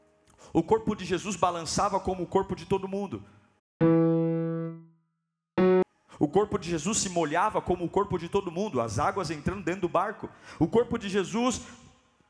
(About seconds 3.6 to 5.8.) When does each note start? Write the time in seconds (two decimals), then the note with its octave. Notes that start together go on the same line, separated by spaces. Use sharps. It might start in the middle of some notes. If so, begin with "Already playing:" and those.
3.81 E3
5.58 F#3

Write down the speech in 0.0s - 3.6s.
O corpo de Jesus balançava como o corpo de todo mundo.